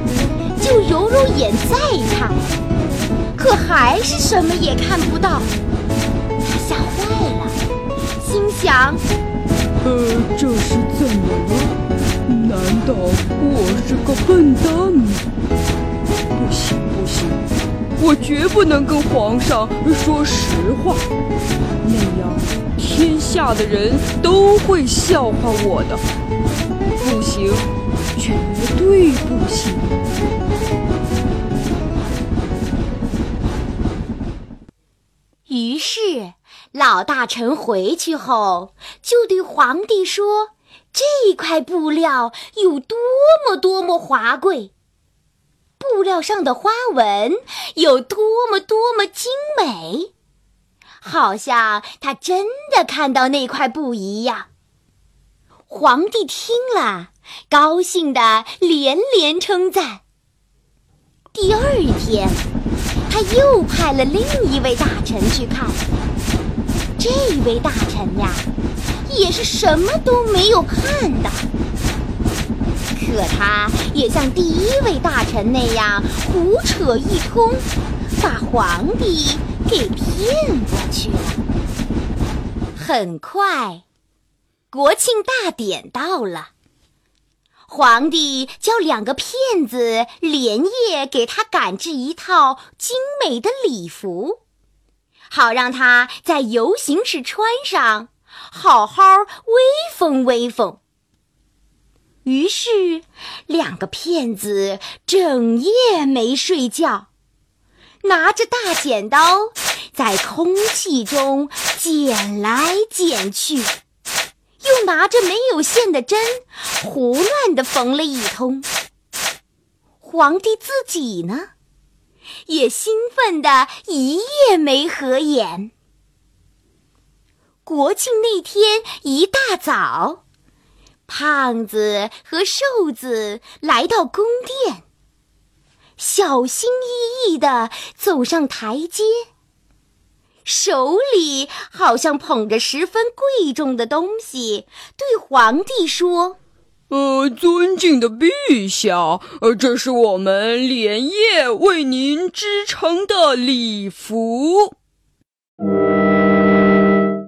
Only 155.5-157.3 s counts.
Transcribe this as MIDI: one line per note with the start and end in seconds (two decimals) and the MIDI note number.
155.61 157.22 43
155.61 157.22 51
155.61 157.22 55
155.61 157.22 76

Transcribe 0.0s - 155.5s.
就揉揉眼再看，可还是什么也看不到。他吓坏了，心想：呃，这是怎么了？难道我是个笨蛋吗？不行，不行。我绝不能跟皇上说实话，那样天下的人都会笑话我的。不行，绝对不行！于是，老大臣回去后就对皇帝说：“这块布料有多么多么华贵。”布料上的花纹有多么多么精美，好像他真的看到那块布一样。皇帝听了，高兴的连连称赞。第二天，他又派了另一位大臣去看。这位大臣呀，也是什么都没有看到。可他也像第一位大臣那样胡扯一通，把皇帝给骗过去了。很快，国庆大典到了。皇帝叫两个骗子连夜给他赶制一套精美的礼服，好让他在游行时穿上，好好威风威风。于是，两个骗子整夜没睡觉，拿着大剪刀在空气中剪来剪去。又拿着没有线的针，胡乱的缝了一通。皇帝自己呢，也兴奋的一夜没合眼。国庆那天一大早，胖子和瘦子来到宫殿，小心翼翼地走上台阶。手里好像捧着十分贵重的东西，对皇帝说：“呃，尊敬的陛下，呃，这是我们连夜为您织成的礼服。